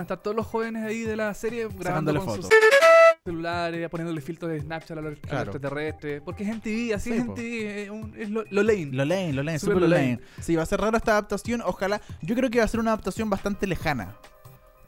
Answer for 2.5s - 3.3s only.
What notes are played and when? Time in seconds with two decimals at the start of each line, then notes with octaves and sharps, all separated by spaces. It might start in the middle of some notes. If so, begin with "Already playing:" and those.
2.51 A4
2.61 A4
2.71 C#5
2.81 E5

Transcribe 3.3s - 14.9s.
celulares, poniéndole filtros de Snapchat a los, a los Claro. extraterrestres. Porque es en TV, así Sí, es en po. TV, es, un- es lo, lo lane. Lo lo leen. Sí, va a ser raro esta adaptación. Ojalá. Yo creo que va a ser una adaptación bastante lejana.